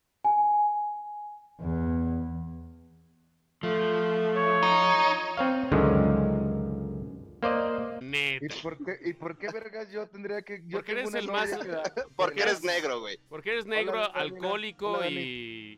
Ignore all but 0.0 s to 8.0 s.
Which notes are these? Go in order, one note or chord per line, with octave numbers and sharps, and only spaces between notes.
G#5
E2
F3 A3
C#5
D#4
C4 C#5 F5
C#2 F#2 D3 D#3 F3 G#3
A#3 C5 D5 D#5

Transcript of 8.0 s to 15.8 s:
neta. por qué, y por qué vergas yo tendría que... Yo Porque eres el más- que- Porque eres negro, güey. Porque eres negro, Hola, alcohólico Hola, y,